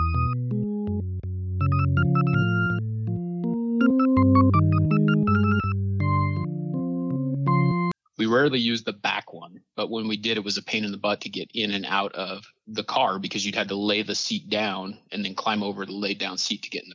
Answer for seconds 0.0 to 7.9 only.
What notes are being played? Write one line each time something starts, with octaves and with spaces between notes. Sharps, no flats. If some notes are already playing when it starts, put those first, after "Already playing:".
Already playing: E2 D#6
B2
G#3
F#2
F#2
C#3 E6
D#6
E6
F3 F6
E6
E6
A2 F6
A2
F3
A#3
C4 F6
E6
G2 C6
C#6
D#3 D6
D#6
G#3 E6
F6
G2 E6
F6
E6
F6
G2 E6
D3 C6
F3
C4
C#3
F3 C6